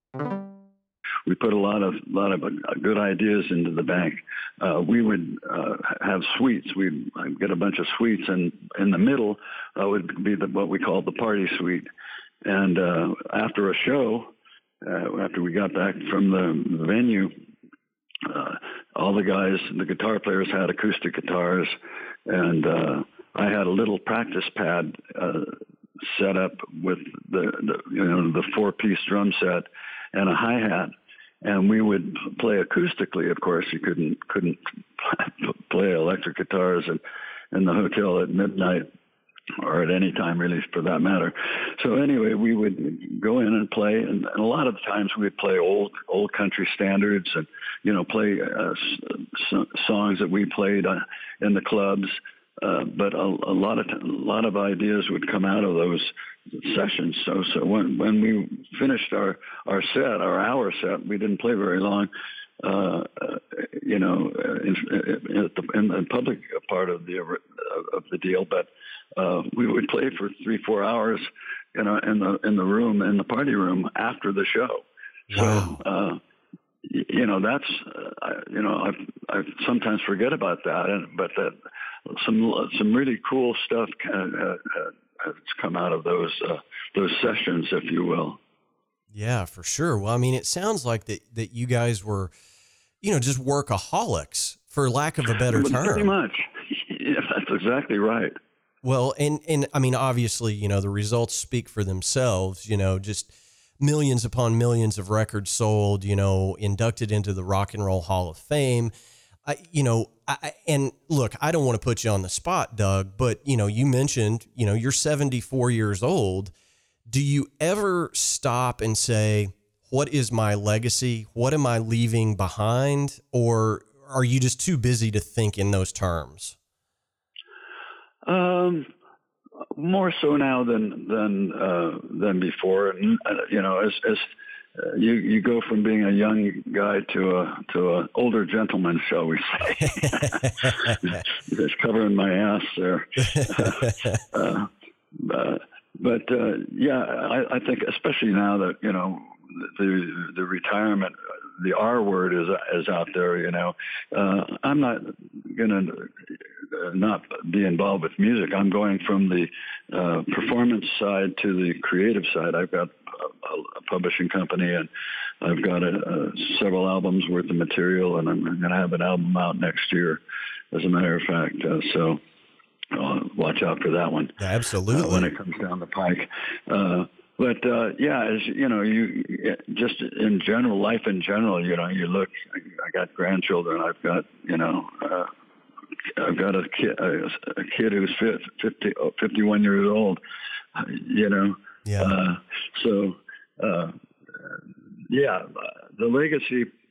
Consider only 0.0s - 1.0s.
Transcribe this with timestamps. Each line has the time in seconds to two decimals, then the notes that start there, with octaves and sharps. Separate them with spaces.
0.14 C3
0.19 D3
0.25 B3
0.30 G3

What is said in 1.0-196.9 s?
we put a lot of lot of uh, good ideas into the bank. We would have suites. We'd get a bunch of suites, and in the middle would be the, what we call the party suite. And after a show, after we got back from the venue, uh, all the guys, the guitar players had acoustic guitars, and uh, I had a little practice pad uh, set up with the, the you know the four piece drum set and a hi hat, and we would play acoustically. Of course, you couldn't couldn't play electric guitars in, in the hotel at midnight or at any time really for that matter. So anyway, we would go in and play, and, and a lot of times we'd play old old country standards, and you know play uh, s- songs that we played uh, in the clubs. Uh, but a, a lot of a lot of ideas would come out of those sessions. So so when when we finished our our set, our hour set, we didn't play very long. Uh, uh you know, in, in, the, in the public part of the of the deal, but uh, we would play for three four hours, you know, in the in the room in the party room after the show. Wow. So, uh, you know that's uh, you know I I sometimes forget about that, and but that some some really cool stuff uh, uh, has come out of those uh, those sessions, if you will. Yeah, for sure. Well, I mean, it sounds like that that you guys were, you know, just workaholics, for lack of a better term. Pretty much. yeah, that's exactly right. Well, and and I mean, obviously, you know, the results speak for themselves. You know, just millions upon millions of records sold. You know, inducted into the Rock and Roll Hall of Fame. I, you know, I, and look, I don't want to put you on the spot, Doug, but you know, you mentioned, you know, you're 74 years old. Do you ever stop and say, what is my legacy? What am I leaving behind? Or are you just too busy to think in those terms? Um, more so now than than uh, than before, and uh, you know, as as uh, you you go from being a young guy to a to an older gentleman, shall we say? Just covering my ass there. uh, uh, but uh, yeah, I, I think especially now that you know the the retirement, the R word is is out there. You know, uh, I'm not going to uh, not be involved with music. I'm going from the uh, performance side to the creative side. I've got a, a publishing company, and I've got a, a, several albums worth of material, and I'm going to have an album out next year. As a matter of fact, uh, so uh, watch out for that one. Absolutely, uh, when it comes down the pike. Uh, but uh, yeah, as you know, you just in general, life in general, you know, you look. I got grandchildren. I've got you know. Uh, I've got a kid, a, a kid who's 50, 51 years old. You know, yeah. Uh, so, uh, yeah, the legacy,